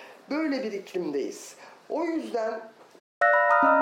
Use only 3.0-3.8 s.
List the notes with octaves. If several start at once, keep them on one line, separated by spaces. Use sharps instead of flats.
D5 F5 E6 F#6 A#6
B5
A#5 D#6 F6
C#4 D#5 E6